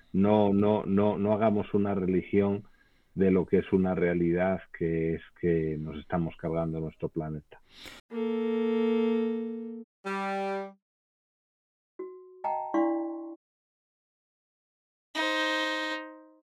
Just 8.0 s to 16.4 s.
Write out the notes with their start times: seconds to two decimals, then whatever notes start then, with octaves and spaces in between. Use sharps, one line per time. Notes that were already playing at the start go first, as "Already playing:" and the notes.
8.11 A#3 A4
10.06 G3
11.99 F#4
12.44 D#5 F#5 G5 A5 A#5
12.74 D4 E4 D5 F5 C6 C#6
15.15 D#4 C5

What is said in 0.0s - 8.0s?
no, no, no, no hagamos una religión de lo que es una realidad que es que nos estamos cargando nuestro planeta.